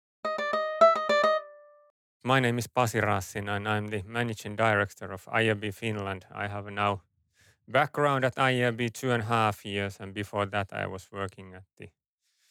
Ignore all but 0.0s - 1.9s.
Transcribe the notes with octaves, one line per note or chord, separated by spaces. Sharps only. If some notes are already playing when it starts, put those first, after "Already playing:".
D#5
D5
D#5
E5
D#5
D5
D#5